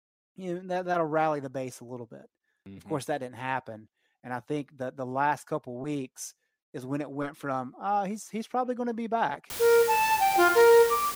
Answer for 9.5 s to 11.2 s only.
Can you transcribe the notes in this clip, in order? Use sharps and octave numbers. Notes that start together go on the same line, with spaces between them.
A#4
A5
G5
F4
A#4
D6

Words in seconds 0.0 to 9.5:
you know, that that'll rally the base a little bit. Mm-hmm. Of course, that didn't happen. And I think that the last couple weeks is when it went from uh, he's he's probably going to be back.